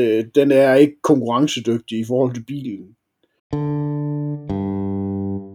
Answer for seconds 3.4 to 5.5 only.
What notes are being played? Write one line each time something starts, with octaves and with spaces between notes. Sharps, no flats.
D3
G2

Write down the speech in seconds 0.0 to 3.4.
øh, den er ikke konkurrencedygtig i forhold til bilen.